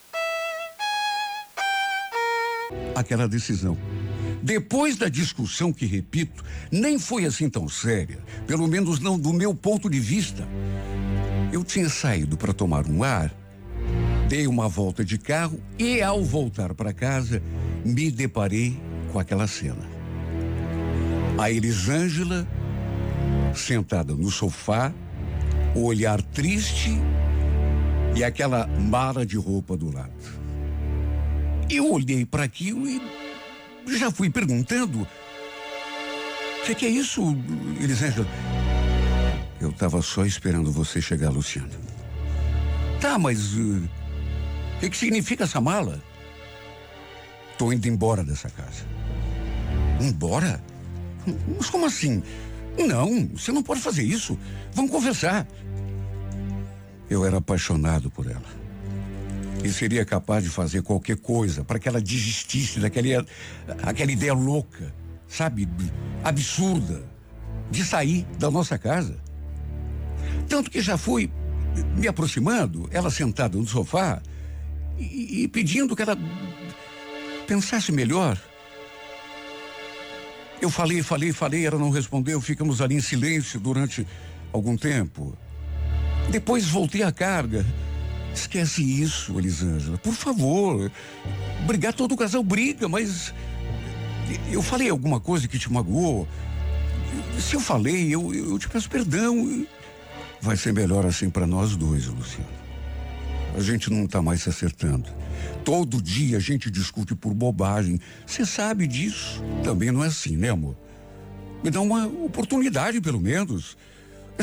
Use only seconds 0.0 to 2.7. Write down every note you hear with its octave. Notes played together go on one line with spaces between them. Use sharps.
E5
G#5
G5
A#4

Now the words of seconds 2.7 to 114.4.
aquela decisão. Depois da discussão que, repito, nem foi assim tão séria, pelo menos não do meu ponto de vista, eu tinha saído para tomar um ar, dei uma volta de carro e, ao voltar para casa, me deparei com aquela cena. A Elisângela, sentada no sofá, o olhar triste e aquela mala de roupa do lado. Eu olhei para aquilo e já fui perguntando: O que, que, é isso, Elisângela? Eu estava só esperando você chegar, Luciano. Tá, mas uh, o que, que significa essa mala? Tô indo embora dessa casa. Embora? Mas como assim? Não, você não pode fazer isso. Vamos conversar. Eu era apaixonado por ela. E seria capaz de fazer qualquer coisa para que ela desistisse daquela aquela ideia louca, sabe, absurda, de sair da nossa casa. Tanto que já fui me aproximando, ela sentada no sofá e, e pedindo que ela pensasse melhor. Eu falei, falei, falei, ela não respondeu, ficamos ali em silêncio durante algum tempo. Depois voltei à carga. Esquece isso, Elisângela, por favor. Brigar todo casal briga, mas eu falei alguma coisa que te magoou. Se eu falei, eu, eu te peço perdão. Vai ser melhor assim para nós dois, Luciano. A gente não tá mais se acertando. Todo dia a gente discute por bobagem. Você sabe disso. Também não é assim, né, amor? Me dá uma oportunidade, pelo menos. É